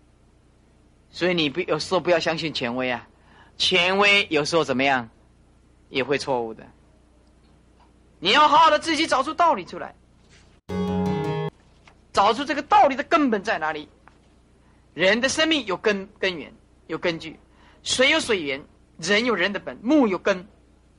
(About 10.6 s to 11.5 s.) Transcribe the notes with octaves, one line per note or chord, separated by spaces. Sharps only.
F#2 G#4
F#2
D#3
D#3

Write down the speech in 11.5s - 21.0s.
找出这个道理的根本在哪里。人的生命有根根源，有根据，水有水源，人有人的本，木有根。